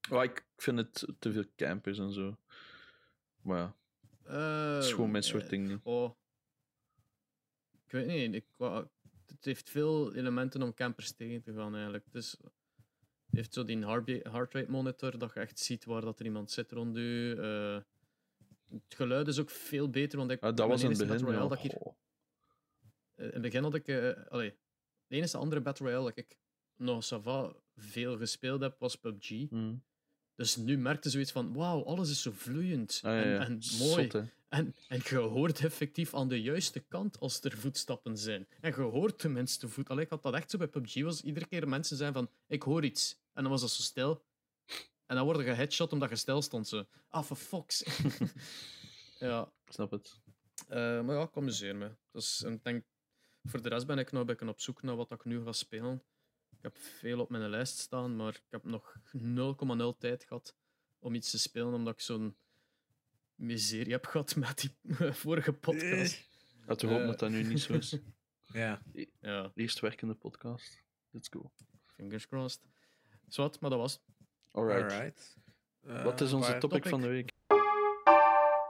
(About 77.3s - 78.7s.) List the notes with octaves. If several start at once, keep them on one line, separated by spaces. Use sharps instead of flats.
G#4 D6
D5 G5 A5 C6 D6